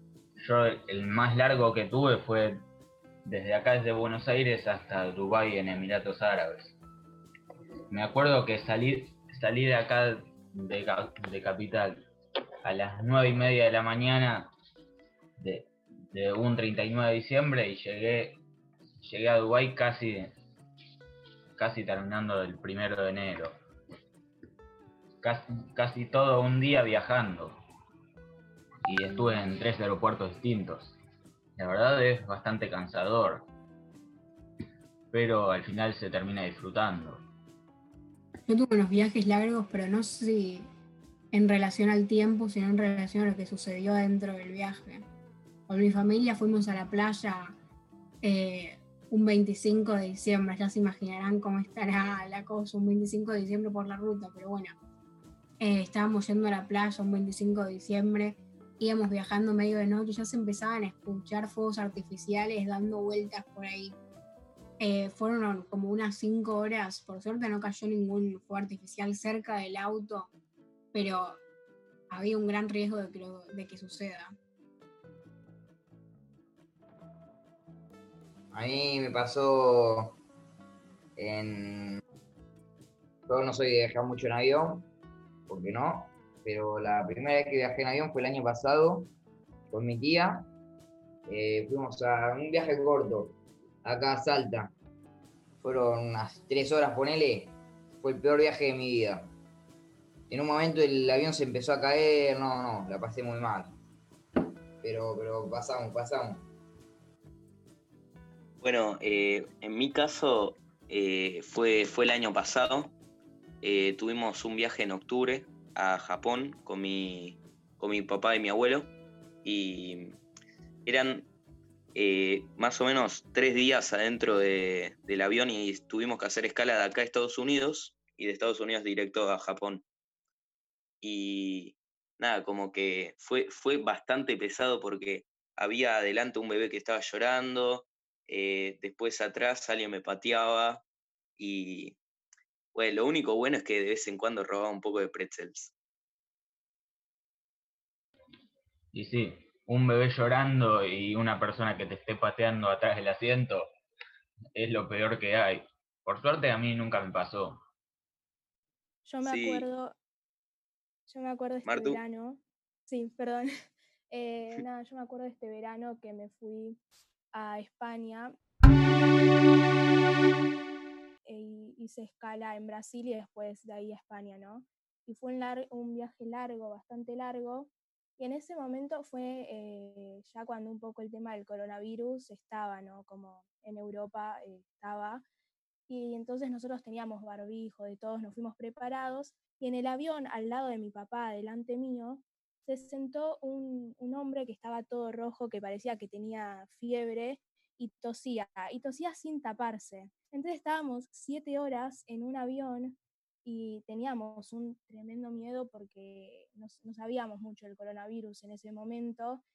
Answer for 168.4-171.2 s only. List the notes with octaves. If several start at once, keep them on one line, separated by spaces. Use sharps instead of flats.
C#3 D4 F#4